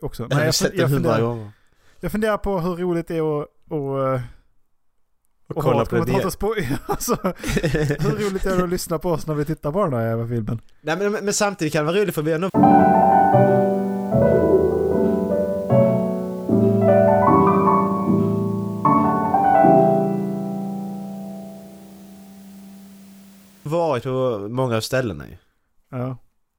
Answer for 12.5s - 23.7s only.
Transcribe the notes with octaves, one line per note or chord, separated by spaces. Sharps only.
G2 D3 F#3 A3 A5
G5
F#5
E5 G5
A5
G5
F#5 A5
B2 G3 D5 F#5
E2 B2 A3 C#5 E5
B4 D5
F#4 A4
E4 G4
F#4 A4
G4 B4
G2 F#3 A3 G4 B4
B4 D5
B2 F#3 A3 C#5 E5
A2 G3
E5
D5 F#5
F#5 A5
B5
F#2 E3 G3 A5 C#6
B5 D6
A5 C#6
A2 E3 G3
F#2 D3 A3 A5 C#6
F#5 A5
A5
G5
F#5
E5 G5
C#3 E3 G3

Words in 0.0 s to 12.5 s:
också, jag nej, har jag, sett den jag, hundra funderar, gånger. jag funderar på hur roligt det är att, att, Och att ha kolla på det. Alltså, hur roligt är det att lyssna på oss när vi tittar på den här jävla filmen? Nej men, men samtidigt kan det vara roligt för vi har nog